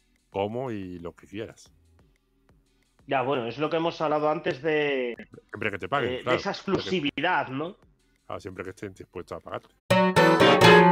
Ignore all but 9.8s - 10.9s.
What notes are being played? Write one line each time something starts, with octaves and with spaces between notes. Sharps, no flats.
F#3
E3 F#3 B3 A4
A#2 C#3 F#3 D#4 G4
F3 F#3 A#3 G#4 A4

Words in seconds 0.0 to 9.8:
como y lo que quieras ya bueno es lo que hemos hablado antes de siempre que te paguen eh, de esa exclusividad no siempre que estén dispuestos a pagar,